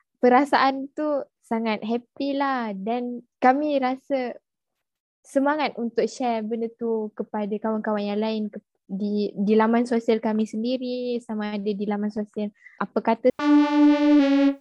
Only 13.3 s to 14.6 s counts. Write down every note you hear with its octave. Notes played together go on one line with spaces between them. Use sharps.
D4
C#4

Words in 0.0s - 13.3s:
perasaan tu sangat happy lah dan kami rasa semangat untuk share benda tu kepada kawan-kawan yang lain di di laman sosial kami sendiri sama ada di laman sosial apa kata